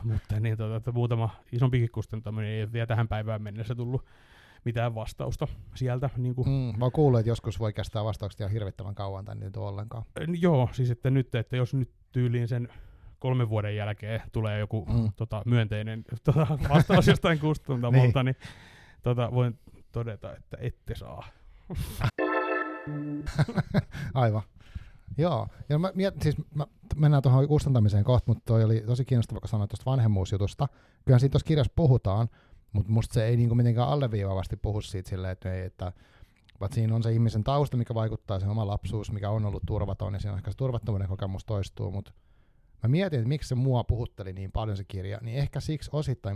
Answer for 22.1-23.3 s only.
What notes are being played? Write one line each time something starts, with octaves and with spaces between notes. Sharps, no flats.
D#4 F#4 A4 C5 E5 A5
D3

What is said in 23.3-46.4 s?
Aivan. Joo, ja mä, miet, siis mä, mennään tuohon kustantamiseen kohta, mutta toi oli tosi kiinnostava, kun sanoit tuosta vanhemmuusjutusta. Kyllähän siitä tuossa kirjassa puhutaan, mutta musta se ei niinku mitenkään alleviivavasti puhu siitä silleen, että, ei, että vaan siinä on se ihmisen tausta, mikä vaikuttaa sen oma lapsuus, mikä on ollut turvaton, ja siinä on ehkä se turvattomuuden kokemus toistuu, mutta mä mietin, että miksi se mua puhutteli niin paljon se kirja, niin ehkä siksi osittain,